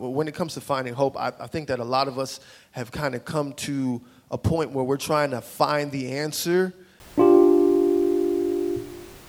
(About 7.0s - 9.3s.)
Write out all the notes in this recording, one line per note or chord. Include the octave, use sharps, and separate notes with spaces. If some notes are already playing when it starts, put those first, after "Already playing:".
D4 F4 G4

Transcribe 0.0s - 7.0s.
When it comes to finding hope, I, I think that a lot of us have kind of come to a point where we're trying to find the answer